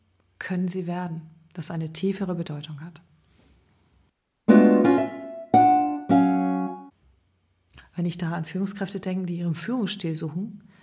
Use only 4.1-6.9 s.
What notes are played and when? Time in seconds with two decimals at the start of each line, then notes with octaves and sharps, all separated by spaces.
4.48 G#3 A3 B3 D4 F4 F#4
4.84 C#4 F4 F#4
4.98 E5
5.54 D4 F4 F#5
6.09 F#3 C#4 F5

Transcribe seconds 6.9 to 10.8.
Wenn ich da an Führungskräfte denke, die ihren Führungsstil suchen,